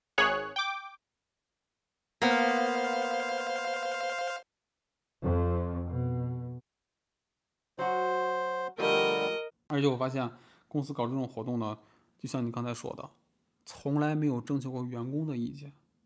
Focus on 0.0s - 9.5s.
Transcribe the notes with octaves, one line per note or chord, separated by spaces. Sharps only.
G#1 G#4 C#5 F#6
G5 D6
A#3 B3 C5 F5
F2
B2
F#3 F#4 C5
D3 F3 G3 A3 G4 A#4 D#5